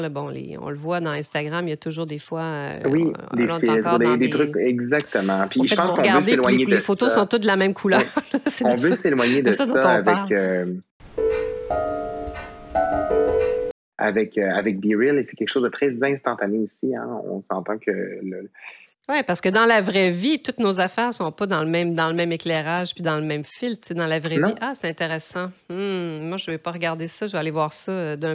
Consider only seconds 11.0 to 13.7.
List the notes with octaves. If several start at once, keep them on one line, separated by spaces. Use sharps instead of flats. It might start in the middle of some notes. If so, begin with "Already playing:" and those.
A4 B4
D#5 F5
E5 F#5
D#5 F5
A4 B4
A4 B4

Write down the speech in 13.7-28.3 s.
avec, avec Be Real et c'est quelque chose de très instantané aussi. Hein. On s'entend que le, oui, parce que dans la vraie vie, toutes nos affaires ne sont pas dans le même, dans le même éclairage puis dans le même fil. Tu sais, dans la vraie vie, ah, c'est intéressant. Hmm, moi, je ne vais pas regarder ça, je vais aller voir ça euh, d'un